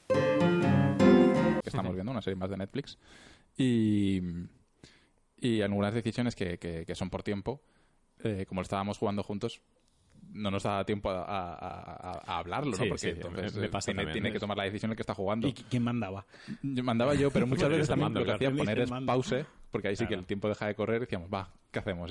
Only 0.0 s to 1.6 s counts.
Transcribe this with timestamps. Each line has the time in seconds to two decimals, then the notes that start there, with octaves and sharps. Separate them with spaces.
0.10 D3 C5
0.40 F3
0.61 G2 C#3 D4
0.99 F3 G3 B3 C4 F4
1.34 D2 D#3 F3 D#4